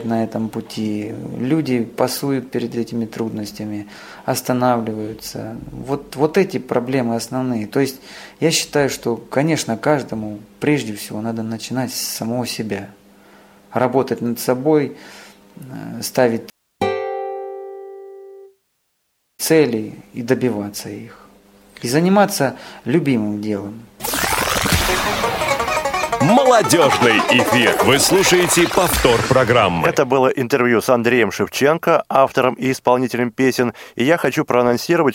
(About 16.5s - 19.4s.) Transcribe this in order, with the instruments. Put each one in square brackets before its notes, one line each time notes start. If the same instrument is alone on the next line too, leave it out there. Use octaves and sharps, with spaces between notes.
[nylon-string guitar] G4 A4 C5 F#5 G5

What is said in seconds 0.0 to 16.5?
на этом пути. Люди пасуют перед этими трудностями, останавливаются. Вот, вот эти проблемы основные. То есть я считаю, что, конечно, каждому прежде всего надо начинать с самого себя. Работать над собой, э, ставить